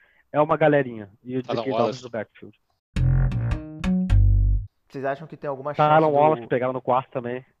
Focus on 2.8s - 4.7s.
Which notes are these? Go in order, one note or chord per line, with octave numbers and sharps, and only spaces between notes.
F1
A#1
D#3
F#3
G1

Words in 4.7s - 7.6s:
Vocês acham que tem alguma Tá, chance Alan Wallace do, pegaram no quarto também.